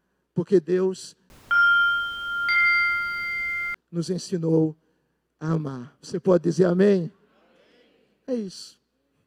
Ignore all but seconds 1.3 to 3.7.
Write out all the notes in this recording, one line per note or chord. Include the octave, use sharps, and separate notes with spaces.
F6
C7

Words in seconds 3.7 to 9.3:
nos ensinou a amar. Você pode dizer amém? É isso.